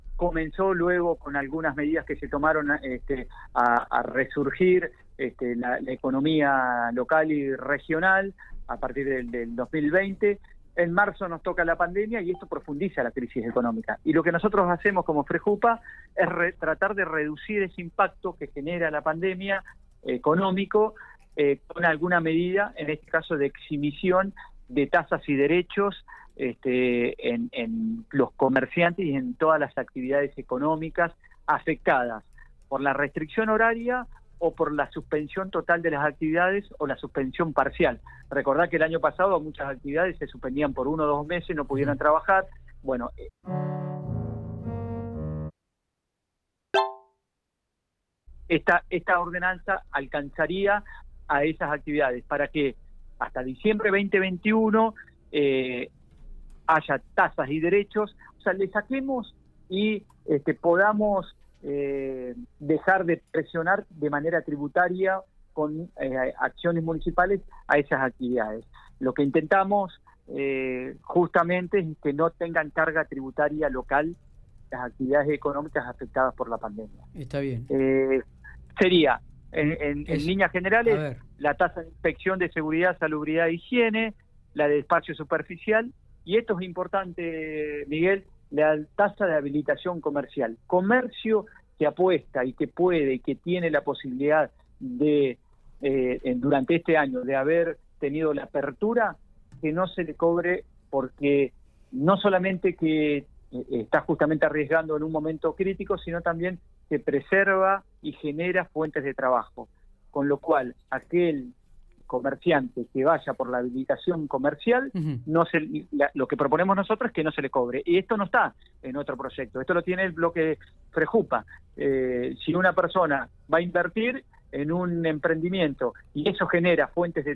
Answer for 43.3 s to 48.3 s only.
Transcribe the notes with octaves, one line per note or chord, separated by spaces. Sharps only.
D3 F#3
A1 E2
G1 A#3
D#2
G4 E5 G5 A5 C6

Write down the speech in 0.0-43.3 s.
comenzó luego con algunas medidas que se tomaron este, a, resurgir este, la, economía local y regional a partir del, del 2020 en marzo nos toca la pandemia y esto profundiza la crisis económica. Y lo que nosotros hacemos como Frejupa es tratar de reducir ese impacto que genera la pandemia económico eh, con alguna medida, en este caso de exhibición de tasas y derechos este, en los comerciantes y en todas las actividades económicas afectadas por la restricción horaria o por la suspensión total de las actividades o la suspensión parcial. Recordad que el año pasado muchas actividades se suspendían por uno o dos meses, no pudieron trabajar. Bueno,